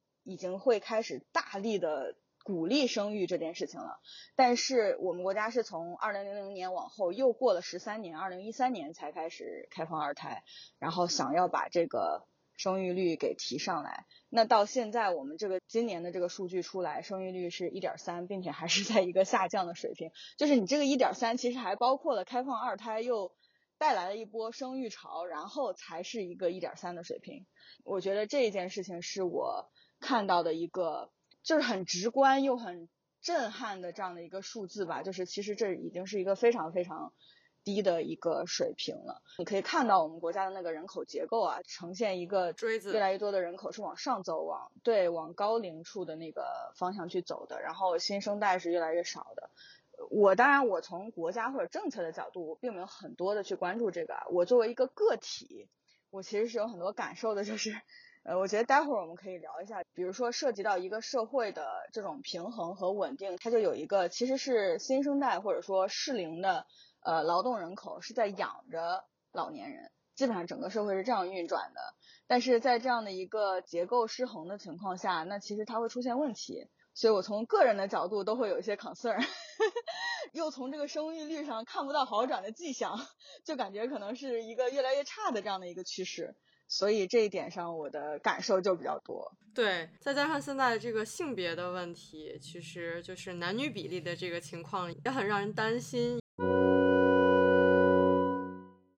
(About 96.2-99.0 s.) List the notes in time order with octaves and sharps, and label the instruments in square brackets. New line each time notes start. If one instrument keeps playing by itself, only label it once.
[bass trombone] F#2 [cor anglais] B4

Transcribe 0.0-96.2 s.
已经会开始大力的鼓励生育这件事情了。但是我们国家是从二零零零年往后又过了十三年，二零一三年才开始开放二胎，然后想要把这个。生育率给提上来，那到现在我们这个今年的这个数据出来，生育率是一点三，并且还是在一个下降的水平。就是你这个一点三，其实还包括了开放二胎，又带来了一波生育潮，然后才是一个一点三的水平。我觉得这一件事情是我看到的一个，就是很直观又很震撼的这样的一个数字吧。就是其实这已经是一个非常非常。低的一个水平了，你可以看到我们国家的那个人口结构啊，呈现一个锥子，越来越多的人口是往上走，往对往高龄处的那个方向去走的，然后新生代是越来越少的。我当然，我从国家或者政策的角度，我并没有很多的去关注这个。我作为一个个体，我其实是有很多感受的，就是呃，我觉得待会儿我们可以聊一下，比如说涉及到一个社会的这种平衡和稳定，它就有一个其实是新生代或者说适龄的。呃，劳动人口是在养着老年人，基本上整个社会是这样运转的。但是在这样的一个结构失衡的情况下，那其实它会出现问题。所以我从个人的角度都会有一些 concern，又从这个生育率上看不到好转的迹象，就感觉可能是一个越来越差的这样的一个趋势。所以这一点上，我的感受就比较多。对，再加上现在这个性别的问题，其实就是男女比例的这个情况也很让人担心。